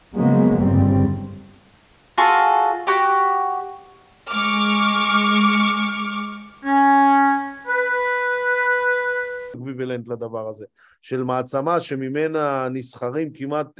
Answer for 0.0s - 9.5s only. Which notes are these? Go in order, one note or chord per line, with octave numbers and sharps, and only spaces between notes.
C#3 F3 F#3 G#3 A#3 B3
G1 F#2 C#3 G3 C4
F4 F#4 G#4 A4
F#4 G4
G#3 C#6 D6 F6
C#4
B4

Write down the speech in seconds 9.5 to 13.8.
equivalent לדבר הזה, של מעצמה שממנה נסחרים כמעט,